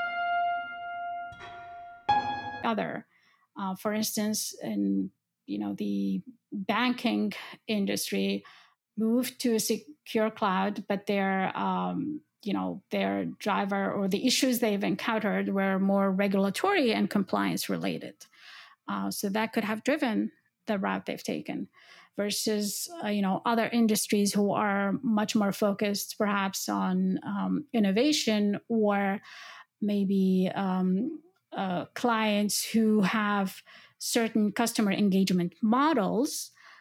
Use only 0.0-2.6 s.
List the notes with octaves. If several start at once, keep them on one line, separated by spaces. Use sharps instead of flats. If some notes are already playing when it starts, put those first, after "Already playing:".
Already playing: F5
G#5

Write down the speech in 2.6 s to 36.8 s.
other. Uh, for instance, in you know the banking industry, moved to a secure cloud, but their um, you know their driver or the issues they've encountered were more regulatory and compliance related. Uh, so that could have driven the route they've taken versus uh, you know other industries who are much more focused perhaps on um, innovation or maybe um, uh, clients who have certain customer engagement models